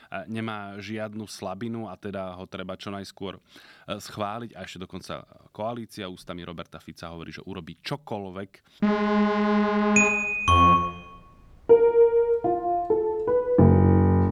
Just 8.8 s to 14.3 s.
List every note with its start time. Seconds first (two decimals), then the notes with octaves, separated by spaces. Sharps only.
8.82 G#3
9.96 D#7
10.48 F2 C#6
11.69 A#4
12.44 F4
12.90 A4
13.27 B4
13.58 F#1